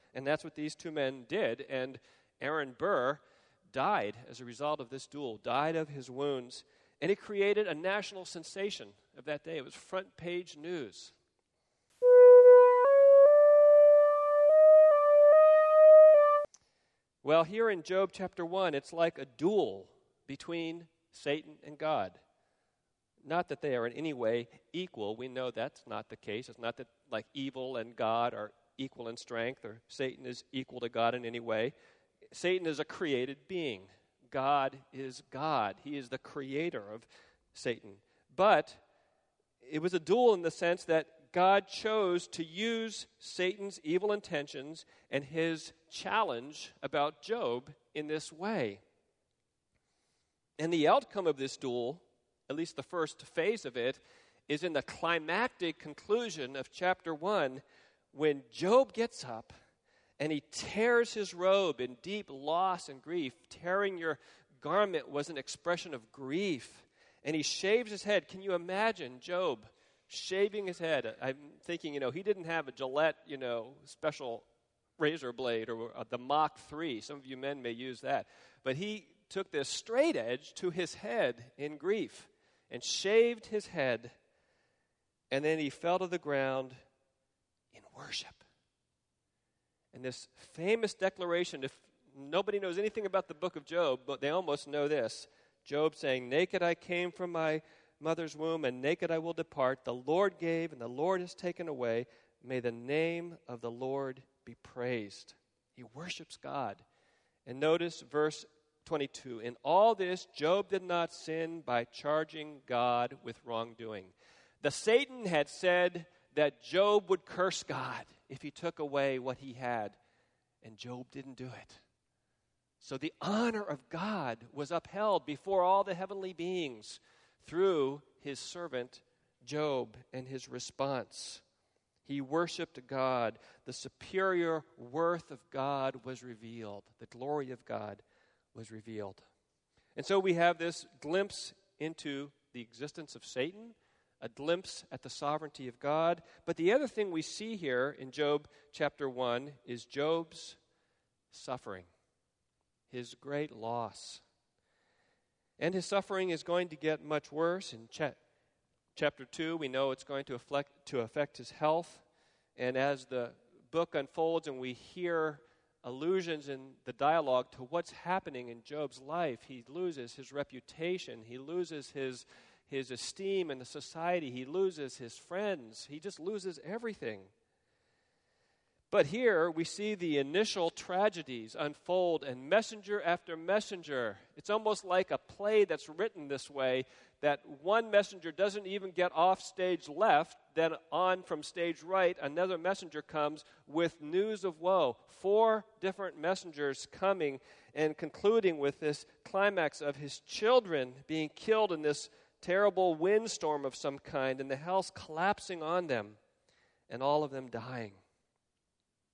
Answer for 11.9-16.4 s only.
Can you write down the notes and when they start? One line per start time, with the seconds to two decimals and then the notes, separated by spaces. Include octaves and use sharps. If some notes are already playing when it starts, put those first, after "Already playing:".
12.02 B4
12.44 B4
12.85 C#5
13.26 D5
14.49 D#5
14.91 D5
15.32 D#5
16.14 D5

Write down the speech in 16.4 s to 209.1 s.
Well, here in Job chapter 1, it's like a duel between Satan and God. Not that they are in any way equal. We know that's not the case. It's not that like evil and God are equal in strength or Satan is equal to God in any way. Satan is a created being. God is God. He is the creator of Satan. But it was a duel in the sense that God chose to use Satan's evil intentions and his challenge about Job in this way. And the outcome of this duel at least the first phase of it, is in the climactic conclusion of chapter 1 when Job gets up and he tears his robe in deep loss and grief. Tearing your garment was an expression of grief. And he shaves his head. Can you imagine Job shaving his head? I'm thinking, you know, he didn't have a Gillette, you know, special razor blade or the Mach 3. Some of you men may use that. But he took this straight edge to his head in grief and shaved his head, and then he fell to the ground in worship. And this famous declaration, if nobody knows anything about the book of Job, but they almost know this Job saying, Naked I came from my mother's womb, and naked I will depart. The Lord gave, and the Lord has taken away. May the name of the Lord be praised. He worships God. And notice verse 22. In all this, Job did not sin by charging God with wrongdoing. The Satan had said, that Job would curse God if he took away what he had. And Job didn't do it. So the honor of God was upheld before all the heavenly beings through his servant Job and his response. He worshiped God. The superior worth of God was revealed. The glory of God was revealed. And so we have this glimpse into the existence of Satan, a glimpse at the sovereignty of God. But the other thing we see here in Job chapter 1 is Job's suffering, his great loss. And his suffering is going to get much worse. In cha- chapter 2, we know it's going to affect, to affect his health. And as the book unfolds and we hear allusions in the dialogue to what's happening in Job's life, he loses his reputation, he loses his, his esteem in the society, he loses his friends, he just loses everything. But here we see the initial tragedies unfold, and messenger after messenger. It's almost like a play that's written this way that one messenger doesn't even get off stage left, then on from stage right, another messenger comes with news of woe. Four different messengers coming and concluding with this climax of his children being killed in this terrible windstorm of some kind, and the house collapsing on them, and all of them dying.